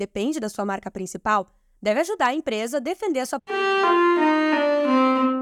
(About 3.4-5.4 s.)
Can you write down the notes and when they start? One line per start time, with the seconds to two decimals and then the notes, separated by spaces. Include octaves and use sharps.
3.49 G4
3.83 F4
4.18 D#4
4.52 D4
4.87 C4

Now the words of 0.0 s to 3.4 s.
depende da sua marca principal deve ajudar a empresa a defender a sua